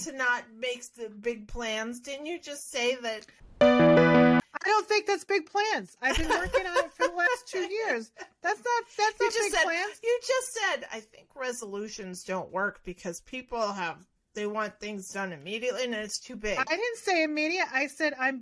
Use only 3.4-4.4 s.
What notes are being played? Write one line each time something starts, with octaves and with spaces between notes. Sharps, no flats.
B3 D5
E3
E3 B4
B3